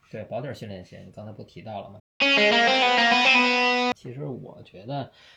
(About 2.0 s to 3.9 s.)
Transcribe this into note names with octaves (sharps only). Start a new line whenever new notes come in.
C#4
G#3
A#3
C4
B3
A#3
B3
C4
B3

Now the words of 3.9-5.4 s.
其实我觉得